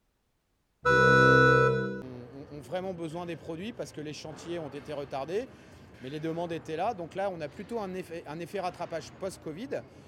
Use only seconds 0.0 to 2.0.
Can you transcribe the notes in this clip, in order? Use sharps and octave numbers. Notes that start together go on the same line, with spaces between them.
C2 B4 E6